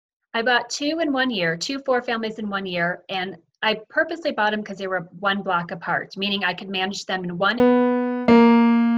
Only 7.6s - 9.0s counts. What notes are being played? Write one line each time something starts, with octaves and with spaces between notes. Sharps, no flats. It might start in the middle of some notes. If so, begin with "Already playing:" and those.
Already playing: B3
A#3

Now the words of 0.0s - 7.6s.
I bought two in one year, two four families in one year, and I purposely bought them because they were one block apart, meaning I could manage them in one